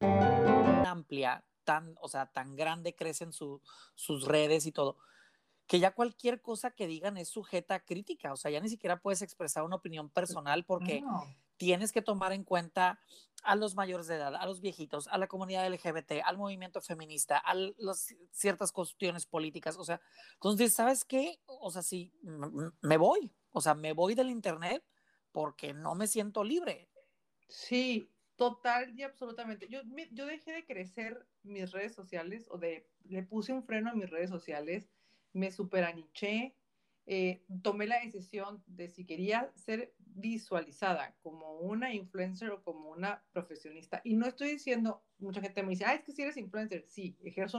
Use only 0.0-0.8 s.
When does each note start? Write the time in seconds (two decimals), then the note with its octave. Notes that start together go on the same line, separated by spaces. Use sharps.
0.01 G2 G3 A3
0.21 C3 A#4 B4 F#5
0.45 A3 C4 F#4
0.64 F2 C4 C#5 D5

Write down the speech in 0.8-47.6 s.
amplia tan, o sea, tan grande crecen sus redes y todo, que ya cualquier cosa que digan es sujeta a crítica, o sea, ya ni siquiera puedes expresar una opinión personal porque tienes que tomar en cuenta a los mayores de edad, a los viejitos, a la comunidad LGBT, al movimiento feminista, a las ciertas cuestiones políticas, o sea, entonces, ¿sabes qué? O sea, sí, me voy, o sea, me voy del Internet porque no me siento libre. Sí, Total y absolutamente. Yo, yo dejé de crecer mis redes sociales o de, le puse un freno a mis redes sociales, me superaniché, eh, tomé la decisión de si quería ser visualizada como una influencer o como una profesionista. Y no estoy diciendo, mucha gente me dice, ah, es que si eres influencer, sí, ejerzo